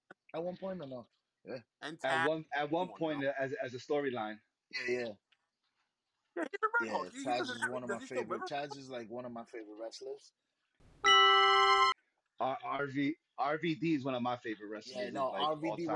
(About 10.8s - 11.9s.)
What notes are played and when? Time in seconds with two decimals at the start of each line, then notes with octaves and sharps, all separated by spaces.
11.05 G4 C6 E6 B6 F#7